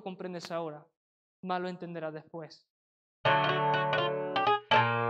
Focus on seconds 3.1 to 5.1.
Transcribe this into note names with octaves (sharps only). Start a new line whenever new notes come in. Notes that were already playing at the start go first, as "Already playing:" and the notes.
D3 F#3 A3 F4
F4
F#4
F#4
F#4
F4
G4
G#4
A#2 F#3 A#3 A4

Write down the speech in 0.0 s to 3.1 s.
comprendes ahora, más lo entenderás después.